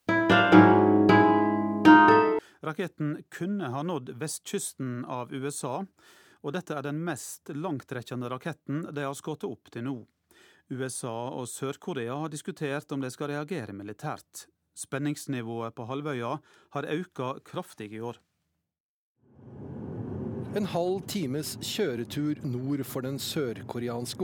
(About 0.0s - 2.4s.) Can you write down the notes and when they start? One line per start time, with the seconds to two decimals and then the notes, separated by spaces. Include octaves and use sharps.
0.09 E4
0.30 D4 C5 F5
0.52 G#2 F#3 C#4 E4
1.09 G#3 E4
1.85 D#4 F4
2.08 A4 E5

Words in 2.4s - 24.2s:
Raketten kunne ha nådd vestkysten av USA, og dette er den mest langtrekkende raketten de har skutt opp til nå. USA og Sør-Korea har diskutert om de skal reagere militært. Spenningsnivået på halvøya har økt kraftig i år. En halv times kjøretur nord for den sørkoreanske